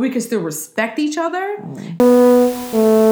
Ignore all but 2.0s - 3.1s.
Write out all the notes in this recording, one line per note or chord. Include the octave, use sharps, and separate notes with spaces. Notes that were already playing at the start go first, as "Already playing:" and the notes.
Already playing: B3
A3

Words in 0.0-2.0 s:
we can still respect each other Mm.